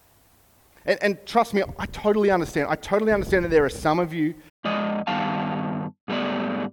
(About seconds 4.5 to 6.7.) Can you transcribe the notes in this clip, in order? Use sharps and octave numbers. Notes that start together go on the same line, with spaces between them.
F2 G#3 D5 D#5
G2 D#3 G3 B3 F5 A5
G#2 G3 A3 B3 D5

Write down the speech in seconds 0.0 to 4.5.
And, and trust me, I totally understand. I totally understand that there are some of you